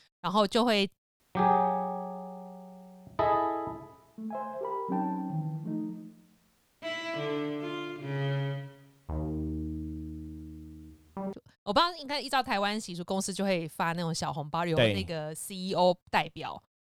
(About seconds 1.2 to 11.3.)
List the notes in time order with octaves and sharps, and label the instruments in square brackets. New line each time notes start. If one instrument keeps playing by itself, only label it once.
[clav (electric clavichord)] F#3 G4 G#4
E4 G#4 A4 D#5 E5
[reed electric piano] A3
C5 E5 G#5
G4 A#4 B5
F#3 C4 C#4 D#4 G5 A5
D#3 E3
F3 A3 D#4
[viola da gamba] E4
D3
F4
C#3
[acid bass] D#2
G3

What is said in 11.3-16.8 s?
我不知道，应该依照台湾习俗，公司就会发那种小红包，有那个 CEO 代表